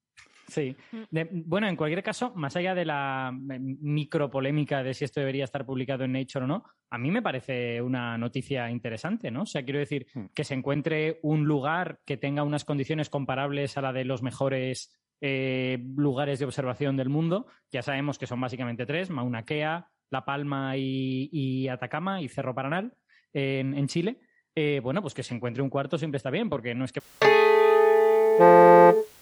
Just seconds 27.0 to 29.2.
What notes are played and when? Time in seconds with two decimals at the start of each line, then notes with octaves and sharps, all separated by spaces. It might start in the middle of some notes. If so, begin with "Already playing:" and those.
27.22 A3 G#4
28.39 F3